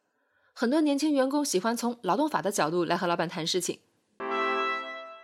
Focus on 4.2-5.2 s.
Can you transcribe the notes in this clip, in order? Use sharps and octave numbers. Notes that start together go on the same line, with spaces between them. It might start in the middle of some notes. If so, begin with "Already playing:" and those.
Already playing: A3 C4 E4 G4
E5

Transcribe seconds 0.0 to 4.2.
很多年轻员工喜欢从劳动法的角度来和老板谈事情，